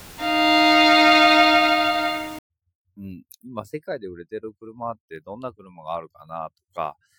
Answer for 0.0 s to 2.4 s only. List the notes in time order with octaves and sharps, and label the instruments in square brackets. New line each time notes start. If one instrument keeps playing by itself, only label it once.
[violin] D#4 F5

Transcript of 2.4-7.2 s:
うん、今世界で売れてる車ってどんな車があるかなとか、